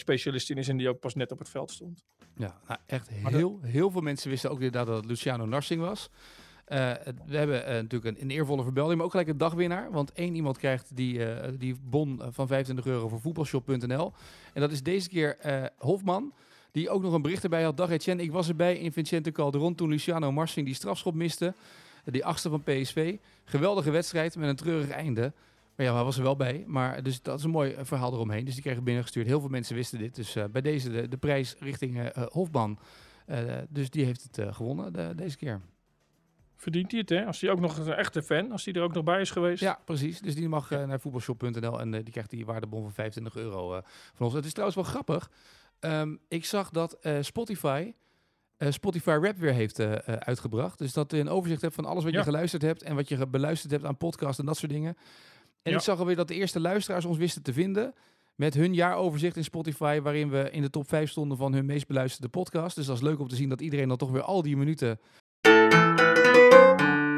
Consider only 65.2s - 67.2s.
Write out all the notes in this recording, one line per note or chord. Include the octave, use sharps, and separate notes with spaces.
A2 A4
E3 A4
A2 B4
B4
B3
B4
F#2 C5
D3